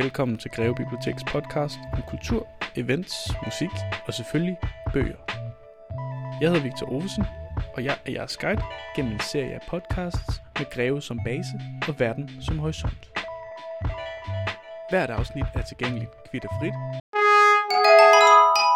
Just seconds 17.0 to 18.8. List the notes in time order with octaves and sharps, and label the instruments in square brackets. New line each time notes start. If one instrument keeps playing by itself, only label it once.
[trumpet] G#4
[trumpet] G#4 [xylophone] F#5
[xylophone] E5 G#5
F#5 A5
G#5 B5
E6
B5 D#6
G#5 B5